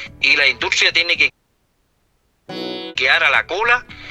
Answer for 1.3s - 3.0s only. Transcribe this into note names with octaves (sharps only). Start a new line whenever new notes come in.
B1 F#3 E4 B4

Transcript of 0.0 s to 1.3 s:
y la industria tiene que